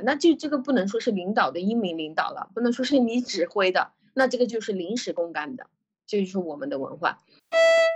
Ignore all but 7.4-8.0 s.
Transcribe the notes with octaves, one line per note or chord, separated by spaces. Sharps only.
E5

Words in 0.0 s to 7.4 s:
那就这个不能说是领导的英明领导了，不能说是你指挥的，那这个就是临时公干的，这就是我们的文化。